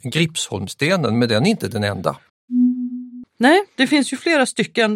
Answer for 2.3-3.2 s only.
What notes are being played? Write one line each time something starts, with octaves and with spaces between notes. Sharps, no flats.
B3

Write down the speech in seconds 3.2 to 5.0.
Nej, det finns ju flera stycken.